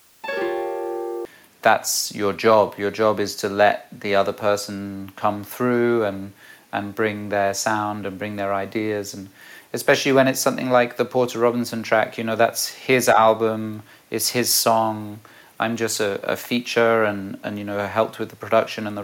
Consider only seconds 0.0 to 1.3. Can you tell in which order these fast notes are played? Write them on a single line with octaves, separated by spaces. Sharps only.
A5 C#5 A#4 G4 F4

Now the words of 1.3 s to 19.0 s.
that's your job. Your job is to let the other person come through and and bring their sound and bring their ideas and especially when it's something like the Porter Robinson track, you know, that's his album, it's his song I'm just a, a feature and, and you know helped with the production and the